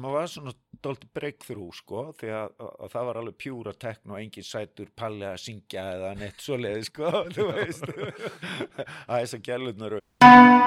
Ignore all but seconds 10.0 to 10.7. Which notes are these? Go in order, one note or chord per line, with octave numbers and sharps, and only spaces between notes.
B3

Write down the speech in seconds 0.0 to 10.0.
var svona dólti breakthrough sko því að, að, að það var alveg pjúra tekno og engin sætur palli að syngja eða neitt svoleiði sko þú veist. Að þess að gælurnar